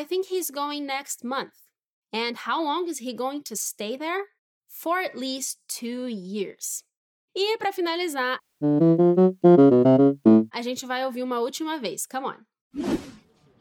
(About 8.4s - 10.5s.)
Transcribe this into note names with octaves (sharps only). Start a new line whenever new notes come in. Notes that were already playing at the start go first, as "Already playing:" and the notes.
D3
E3
F3
F#3
F3
C#3
B2
C3
C#3
A2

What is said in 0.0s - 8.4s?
think he's going next month. And how long is he going to stay there? For at least two years. E para finalizar,